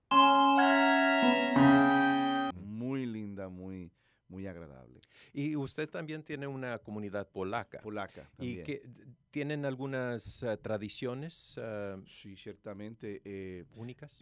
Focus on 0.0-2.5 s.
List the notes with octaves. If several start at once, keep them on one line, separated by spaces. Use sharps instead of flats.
C#4 C6 E7 G7
E5 F#5 A#5 F6 G#6
B3
C#3 G5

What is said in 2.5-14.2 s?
muy linda, muy, muy agradable. Y usted también tiene una comunidad polaca. Polaca ¿Y también. que tienen algunas eh, tradiciones eh, Sí, ciertamente. eh, únicas?